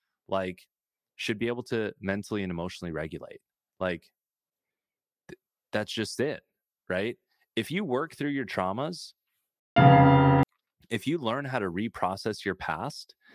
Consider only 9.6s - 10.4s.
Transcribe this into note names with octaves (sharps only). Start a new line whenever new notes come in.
F1 C#3 F5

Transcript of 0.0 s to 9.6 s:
like should be able to mentally and emotionally regulate. Like th- that's just it, right? If you work through your traumas,